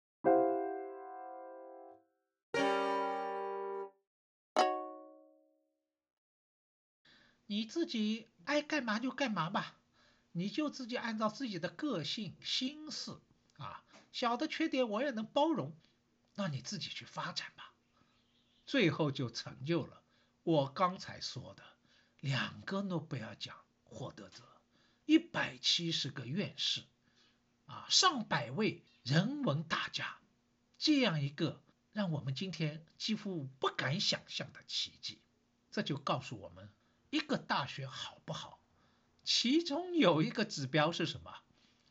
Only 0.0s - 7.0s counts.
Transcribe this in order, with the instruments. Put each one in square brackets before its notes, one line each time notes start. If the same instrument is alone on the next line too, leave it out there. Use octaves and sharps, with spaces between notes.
[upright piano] E4 G4 C5 F5 F#5
[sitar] G3 C#4 A#4
[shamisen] D#4 F#4 C#5